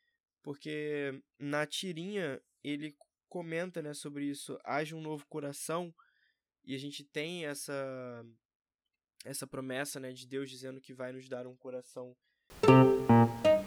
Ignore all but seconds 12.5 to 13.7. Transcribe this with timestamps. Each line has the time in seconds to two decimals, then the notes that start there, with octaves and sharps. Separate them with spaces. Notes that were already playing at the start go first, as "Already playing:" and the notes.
12.63 A4
12.68 C3 G4
13.09 A#2
13.45 D#4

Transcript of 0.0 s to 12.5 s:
Porque na tirinha ele comenta, né, sobre isso, haja um novo coração, e a gente tem essa essa promessa, né, de Deus dizendo que vai nos dar um coração